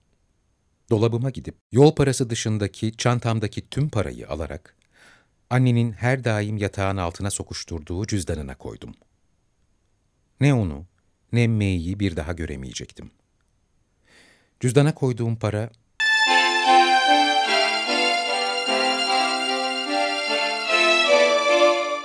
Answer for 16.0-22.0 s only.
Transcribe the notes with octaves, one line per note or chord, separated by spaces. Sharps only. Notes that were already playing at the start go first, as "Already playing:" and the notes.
Already playing: A5 A6
C4 F4 A4
C4 F4 A4 G5 G6
D4 A4
A3 E4 G4 F5 F6
B3 D4 F4 A4 F5 F6
B3 D4 G4 F5 F6
A3 C4 E4 G4
C4 E4 G4
C4 G4
D4 G4 F5 F6
A3 D4 A4
A3 C4 F4 A4 E5 E6
B3 E4 A4 D5 D6
D4 F4 A4